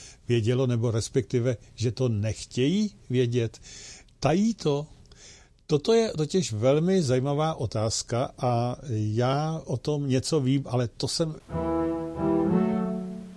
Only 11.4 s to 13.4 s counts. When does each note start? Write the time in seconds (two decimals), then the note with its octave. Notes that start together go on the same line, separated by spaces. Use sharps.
11.51 D#2 E3
12.16 D#2 E3 G3
12.48 F#3 A3